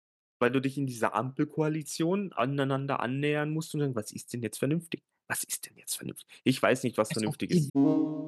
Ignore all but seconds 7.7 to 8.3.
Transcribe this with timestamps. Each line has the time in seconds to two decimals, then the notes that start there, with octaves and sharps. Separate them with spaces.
7.75 C#3
7.84 D#3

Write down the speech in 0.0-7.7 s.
weil du dich in dieser Ampelkoalition aneinander annähern musst und sagen, was ist denn jetzt vernünftig? Was ist denn jetzt vernünftig? Ich weiß nicht, was Als ob vernünftig die ist.